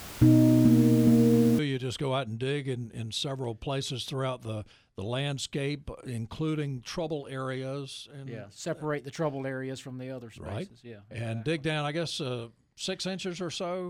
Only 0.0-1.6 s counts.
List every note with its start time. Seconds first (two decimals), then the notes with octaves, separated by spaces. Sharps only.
0.21 B2 D#4
0.65 A#3
1.07 A#3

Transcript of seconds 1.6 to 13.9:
You just go out and dig in, in several places throughout the, the landscape, including trouble areas. And, Yeah, separate the trouble areas from the other spaces. Right. Yeah, And dig down, I guess, uh, six inches or so.